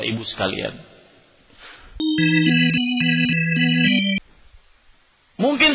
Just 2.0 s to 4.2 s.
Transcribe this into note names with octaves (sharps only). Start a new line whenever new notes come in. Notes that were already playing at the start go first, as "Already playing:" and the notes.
Already playing: D#4
E3
B3
B3
E3
E3
B3
G3